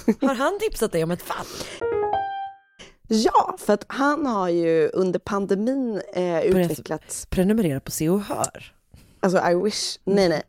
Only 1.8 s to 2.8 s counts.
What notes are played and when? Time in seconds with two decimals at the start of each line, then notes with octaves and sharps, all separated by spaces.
1.81 A#4
1.92 G#4
2.02 G#5
2.13 G5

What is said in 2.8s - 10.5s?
Ja, för att han har ju under pandemin eh, utvecklat... Prenumerera på Se och Hör. Alltså I wish, nej nej.